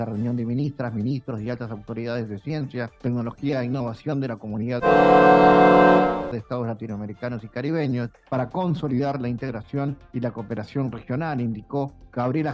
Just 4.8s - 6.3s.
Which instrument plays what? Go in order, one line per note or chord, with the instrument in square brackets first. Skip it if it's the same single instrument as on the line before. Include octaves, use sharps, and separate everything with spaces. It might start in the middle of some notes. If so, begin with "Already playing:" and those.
[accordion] D3 E3 F#3 A#3 C5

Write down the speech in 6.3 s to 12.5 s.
de Estados Latinoamericanos y Caribeños para consolidar la integración y la cooperación regional, indicó Gabriela